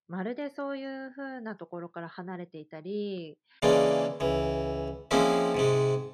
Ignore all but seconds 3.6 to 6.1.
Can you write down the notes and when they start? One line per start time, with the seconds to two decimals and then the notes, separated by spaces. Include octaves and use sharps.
3.62 C#3 E3 G#3 A#3 D4
4.20 C#2 E3
5.11 F3 G#3 A#3 C4 C#4 E4
5.55 G#2 C3 G#3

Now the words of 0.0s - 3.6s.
まるでそういうふうなところから離れていたり、